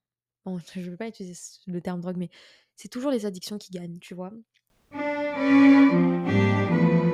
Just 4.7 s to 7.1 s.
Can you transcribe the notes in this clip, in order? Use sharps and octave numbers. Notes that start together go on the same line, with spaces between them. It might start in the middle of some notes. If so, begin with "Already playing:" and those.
D4
C#4 B4 D5
F3 C4
G#2 G3 A#3 D4 G4
E2 F3 A3 B4